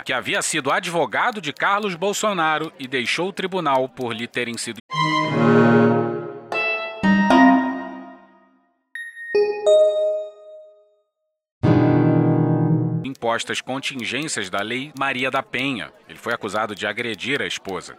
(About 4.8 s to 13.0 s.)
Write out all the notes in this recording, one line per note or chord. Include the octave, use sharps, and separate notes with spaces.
D#3 D#5 B5 C6
A#2 C#3
A4 E5
G3 D#4 A#6
C4 E4 F4 D#5
A#6
G#4
D#5
B2 D#3 E3 G#3 D4